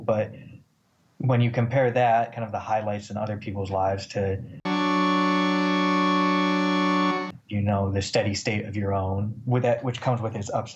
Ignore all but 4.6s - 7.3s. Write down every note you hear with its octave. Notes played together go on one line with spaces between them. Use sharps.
F#3 D4 C#6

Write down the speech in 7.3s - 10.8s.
you know, the steady state of your own, with that which comes with its ups